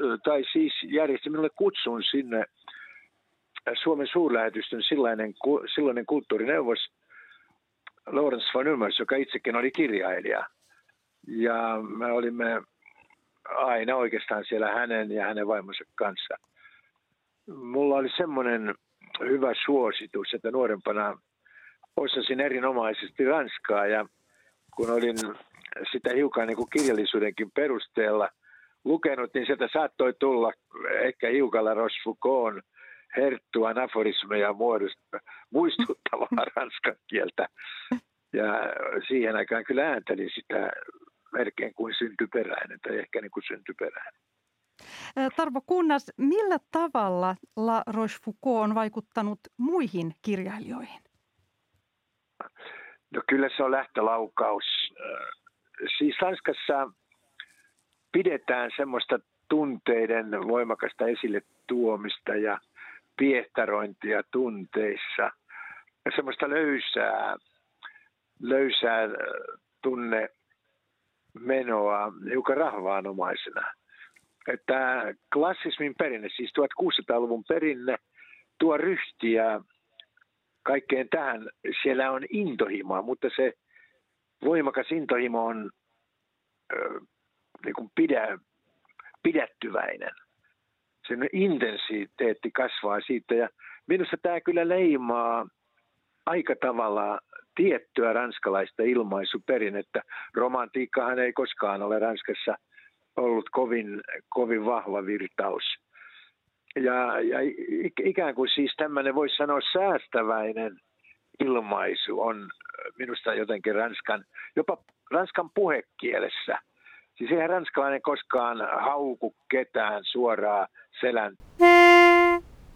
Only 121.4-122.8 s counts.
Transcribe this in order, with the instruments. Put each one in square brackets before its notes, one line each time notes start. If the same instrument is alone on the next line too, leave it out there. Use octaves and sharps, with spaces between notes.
[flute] F4